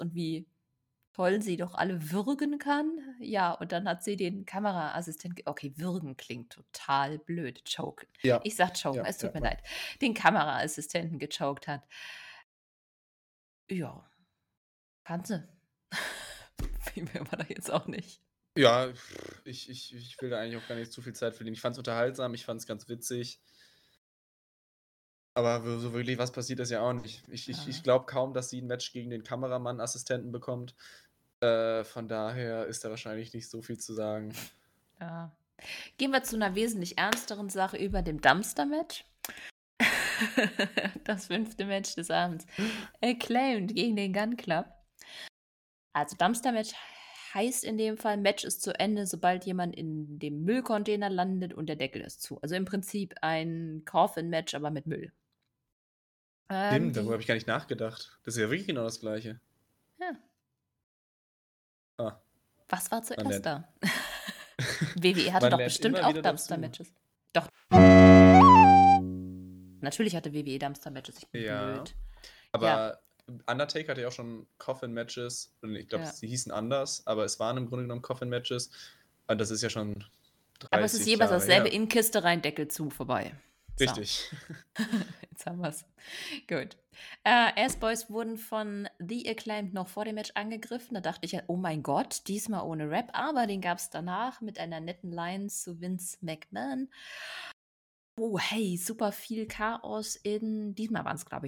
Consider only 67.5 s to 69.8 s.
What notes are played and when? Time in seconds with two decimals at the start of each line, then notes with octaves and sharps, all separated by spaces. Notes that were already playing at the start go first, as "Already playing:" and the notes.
67.73 F#2 E5 F#5
68.34 F#5
68.41 C#6
68.48 B5
68.55 A5
68.64 G5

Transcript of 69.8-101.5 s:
natürlich hatte WWE Dumpster-Matches. Ich bin ja. blöd. Aber ja. Undertaker hatte ja auch schon Coffin-Matches. Ich glaube, ja. sie hießen anders, aber es waren im Grunde genommen Coffin-Matches. Und das ist ja schon 30 Aber es ist jeweils dasselbe in Kiste rein, Deckel zu, vorbei. Richtig. So. Jetzt haben wir es. Gut. Äh, S-Boys wurden von The Acclaimed noch vor dem Match angegriffen. Da dachte ich oh mein Gott, diesmal ohne Rap. Aber den gab es danach mit einer netten Line zu Vince McMahon. Oh, hey, super viel Chaos in, diesmal waren es, glaube